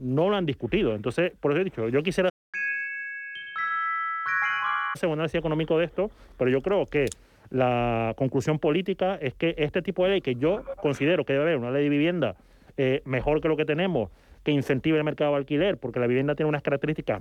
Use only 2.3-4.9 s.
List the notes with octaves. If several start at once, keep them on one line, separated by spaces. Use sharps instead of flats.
G#6 C#7 D#7 E7
G7
E6 G#6 B6
C#6 F#6 G#6 A#6 D7
G#5 F6 C7 D7 D#7 F#7
C6 D6 F6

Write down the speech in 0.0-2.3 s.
no lo han discutido. Entonces, por eso he dicho, yo quisiera